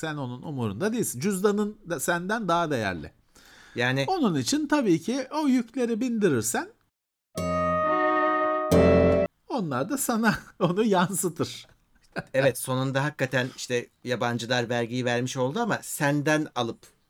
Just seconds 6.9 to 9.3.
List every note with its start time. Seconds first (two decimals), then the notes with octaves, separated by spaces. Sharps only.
7.37 F2 C#5 D#5
7.86 D#4 F#4
8.71 F1 F#3 G3 D5 E5